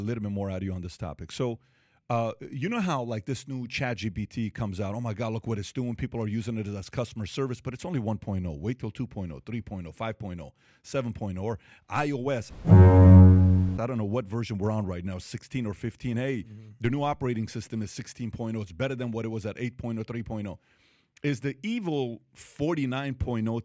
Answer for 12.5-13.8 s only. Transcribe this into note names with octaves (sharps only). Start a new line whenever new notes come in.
F#2